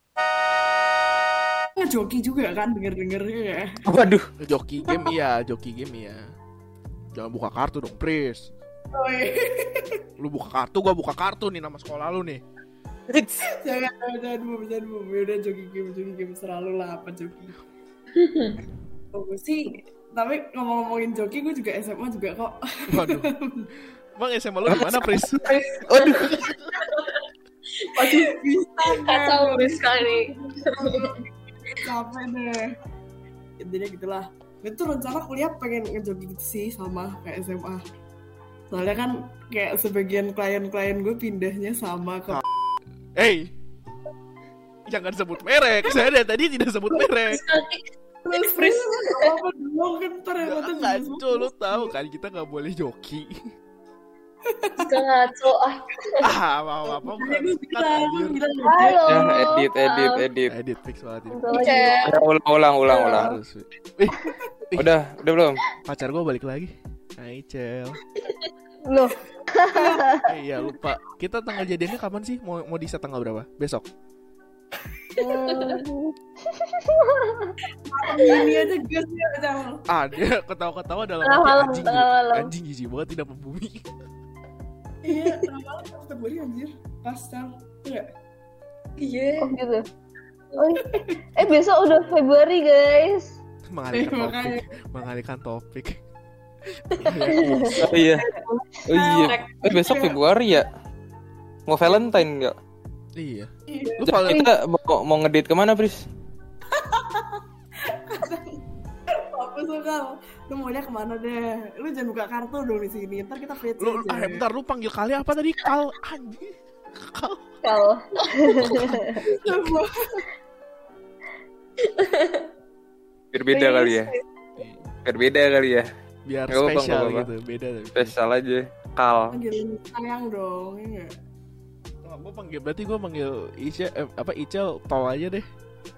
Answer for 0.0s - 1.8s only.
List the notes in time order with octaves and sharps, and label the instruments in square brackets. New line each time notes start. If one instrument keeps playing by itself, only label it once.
[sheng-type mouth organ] D#5 F#5 A#5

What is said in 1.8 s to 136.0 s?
ngejoki juga kan denger-dengernya ya. Waduh. joki game iya joki game iya jangan buka kartu dong Pris Oh, iya. lu buka kartu gua buka kartu nih nama sekolah lu nih jangan, jangan, jangan, Bum, jangan, Bum. Ya udah joki game, joki game selalu lah apa joki. Kalau gue sih, tapi ngomong-ngomongin joki, gue juga SMA juga kok. waduh Bang SMA lu gimana Pris? Waduh. Waduh, bisa Kacau sekali. capek deh. Intinya gitulah. Gue tuh rencana kuliah pengen ngejoki gitu sih sama kayak SMA soalnya kan kayak sebagian klien-klien gue pindahnya sama ke Hey Jangan sebut merek. Saya dari tadi tidak sebut merek. Terus terus. apa dong kan ntar yang Ya, lu tahu kan kita nggak boleh joki Gak ngaco ah. Ah apa apa. Halo. Edit, edit, edit. Edit fix banget ini ulang, ulang, ulang, ulang. Eh Udah, udah belum? pacar gua balik lagi Hai Cel Loh, Eh iya lupa Kita tanggal jadiannya kapan sih? Mau mau di set tanggal berapa? Besok hmm, ini aja gas ya jangan Ah dia ketawa-ketawa dalam hati anjing. Anjing jijik banget tidak membumi iya tanggal Februari anjir pastel iya oh gitu. Oh, eh besok udah Februari guys. Mengalihkan Makanya. topik Mengalihkan topik Oh iya. Oh iya. Eh besok Februari ya? Mau Valentine nggak? Iya Iya. Lu Jadi paling kita mau, mau ngedate ke mana, Pris? apa suka lu maunya ke mana deh lu jangan buka kartu dong di sini ntar kita fit lu, ah, bentar lu panggil kali apa tadi kal anjing kal Kalau Biar beda kali ya. Biar beda kali ya. biar Nggak apa-apa, spesial apa-apa. gitu beda tapi Spesial aja. Kal. panggil sayang dong ya nggak? gue panggil berarti gue panggil Ica eh, apa Icel tol aja deh